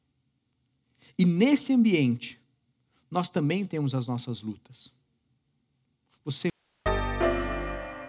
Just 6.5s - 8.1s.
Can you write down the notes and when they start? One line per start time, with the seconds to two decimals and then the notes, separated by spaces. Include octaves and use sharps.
6.86 G1 G4 A4 D#5
7.20 B1 C4 F4 D5 E5